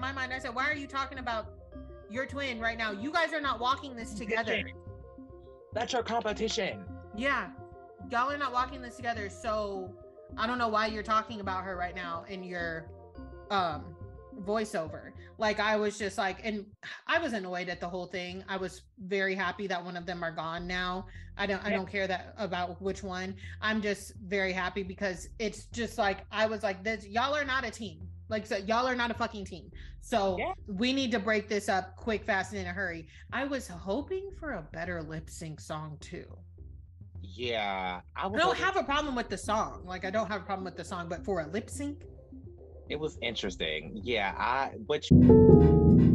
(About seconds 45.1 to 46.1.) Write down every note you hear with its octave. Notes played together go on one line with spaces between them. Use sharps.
F#1 E2 B2
A4
D#2 C#3 E3 G#4
B1 A2 E3